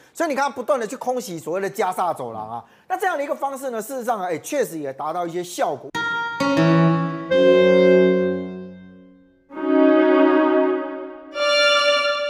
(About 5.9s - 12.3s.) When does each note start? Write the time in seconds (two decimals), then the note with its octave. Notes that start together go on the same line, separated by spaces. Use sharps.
5.95 A#4
6.40 C#4
6.57 E3
7.31 F#2 C5
9.55 C#4 D#4 F#4
11.38 D5 F6